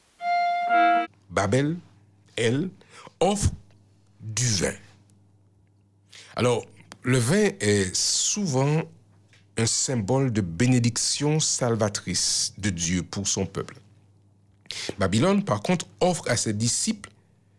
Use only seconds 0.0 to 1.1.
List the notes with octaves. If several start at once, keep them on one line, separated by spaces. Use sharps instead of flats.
F5
A#3 E4 F5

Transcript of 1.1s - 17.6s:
Babel, elle, offre du vin. Alors, le vin est souvent un symbole de bénédiction salvatrice de Dieu pour son peuple. Babylone, par contre, offre à ses disciples